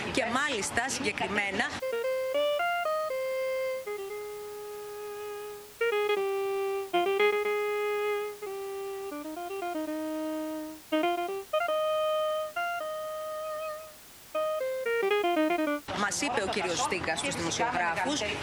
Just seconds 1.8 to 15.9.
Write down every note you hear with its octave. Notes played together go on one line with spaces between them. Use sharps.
C5
A#4
C5
D5
F5
D#5
C5
G#4
G4
G#4
A#4
G#4
G#4
G4
F4
G4
G#4
G#4
G#4
G#4
G4
D4
D#4
F4
G4
F4
D#4
D#4
D#4
F4
F4
G4
D#5
F5
D#5
F5
D#5
D#5
C5
A#4
G4
G#4
F4
D#4
F4
D#4
D4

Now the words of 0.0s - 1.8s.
Και μάλιστα συγκεκριμένα